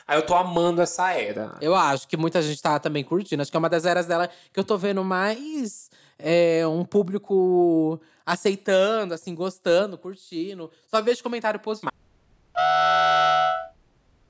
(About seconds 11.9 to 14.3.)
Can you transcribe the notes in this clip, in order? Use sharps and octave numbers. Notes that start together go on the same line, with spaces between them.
E5 F#5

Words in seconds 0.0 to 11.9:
Aí eu tô amando essa era. Eu acho que muita gente tá também curtindo. Acho que é uma das eras dela que eu tô vendo mais é, um público aceitando, assim, gostando, curtindo. Só vejo comentário positivo.